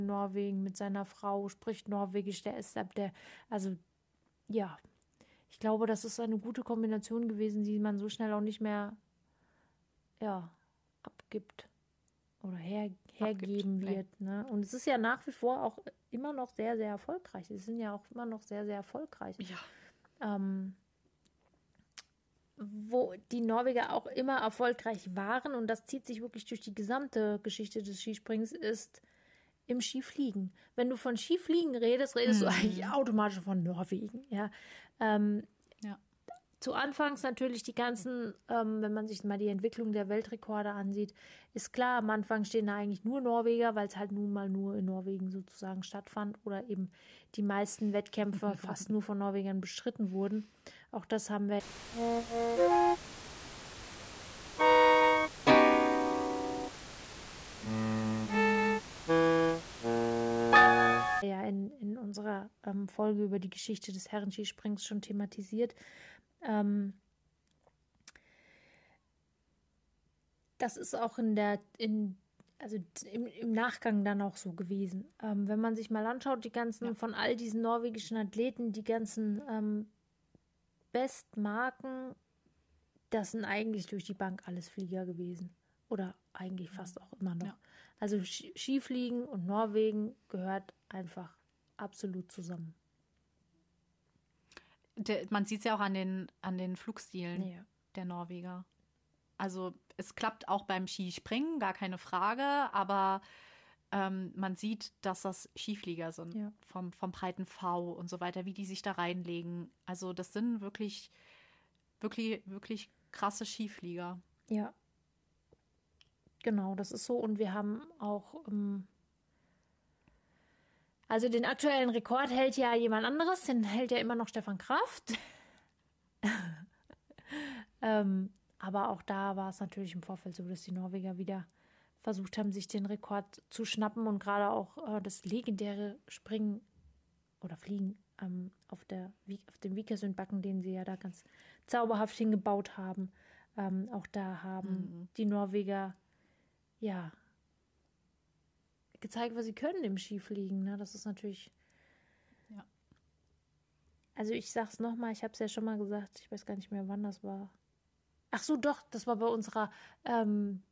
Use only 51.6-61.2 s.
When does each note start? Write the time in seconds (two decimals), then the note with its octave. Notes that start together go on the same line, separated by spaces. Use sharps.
51.93 A#3
52.28 A#3
52.57 F4 C5
52.70 G#5
54.59 D#4 B4 A#5 C#6
55.47 B3 C#4 D#4 F#4 G4
57.65 A2
58.29 G#3 A4
59.09 E3
59.83 A#2
60.53 C#5 F#5 G#5 D#6 A6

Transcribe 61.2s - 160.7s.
ja in, in unserer ähm, Folge über die Geschichte des Herrenskisprings schon thematisiert. Ähm, das ist auch in der, in, also im, im Nachgang dann auch so gewesen. Ähm, wenn man sich mal anschaut, die ganzen, von all diesen norwegischen Athleten, die ganzen ähm, Bestmarken, das sind eigentlich durch die Bank alles Flieger gewesen. Oder eigentlich fast auch immer noch. Ja. Also Ski- Skifliegen und Norwegen gehört einfach absolut zusammen. Der, man sieht es ja auch an den, an den Flugstilen Ja. der Norweger. Also es klappt auch beim Skispringen, gar keine Frage, aber ähm, man sieht, dass das Skiflieger sind. Ja. Vom, vom breiten V und so weiter, wie die sich da reinlegen. Also das sind wirklich, wirklich, wirklich krasse Skiflieger. Ja. Genau, das ist so. Und wir haben auch. Ähm, also den aktuellen Rekord hält ja jemand anderes, den hält ja immer noch Stefan Kraft. ähm, aber auch da war es natürlich im Vorfeld so, dass die Norweger wieder versucht haben, sich den Rekord zu schnappen und gerade auch äh, das legendäre Springen oder Fliegen ähm, auf, der, auf dem Vikersundbacken, den sie ja da ganz zauberhaft hingebaut haben. Ähm, auch da haben die Norweger ja gezeigt, was sie können im Skifliegen. Ne? Das ist natürlich. Ja. Also ich sag's nochmal, ich habe es ja schon mal gesagt, ich weiß gar nicht mehr, wann das war. Ach so, doch, das war bei unserer ähm,